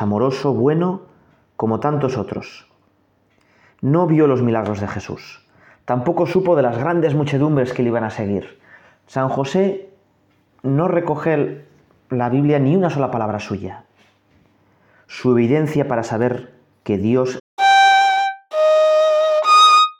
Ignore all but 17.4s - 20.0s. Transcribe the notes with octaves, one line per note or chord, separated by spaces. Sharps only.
G5
D#5
D#6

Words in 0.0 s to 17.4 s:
amoroso, bueno, como tantos otros. No vio los milagros de Jesús. Tampoco supo de las grandes muchedumbres que le iban a seguir. San José no recoge la Biblia ni una sola palabra suya. Su evidencia para saber que Dios